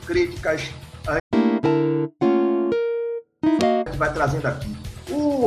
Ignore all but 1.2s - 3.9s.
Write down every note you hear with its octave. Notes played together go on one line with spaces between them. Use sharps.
A3 A#3 D4 E4 G4
D3 E4 A#4 G#5 A5
A3 A#3 C#4 F4 F#5
A#4
D#4 E4
A#3 B3 F#4 D#5 F5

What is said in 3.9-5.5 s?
gente vai trazendo aqui. O